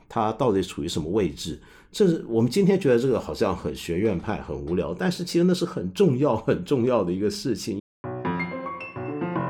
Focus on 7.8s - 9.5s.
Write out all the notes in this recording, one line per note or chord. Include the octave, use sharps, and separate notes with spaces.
B1
F2
C7
C4
C#6
E7
B1
D3
F3
F1